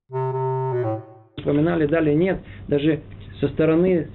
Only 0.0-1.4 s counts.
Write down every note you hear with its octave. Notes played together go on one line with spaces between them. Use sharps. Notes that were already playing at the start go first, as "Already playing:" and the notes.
C3
C3
B2
A2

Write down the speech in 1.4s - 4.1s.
вспоминали, далее нет, даже со стороны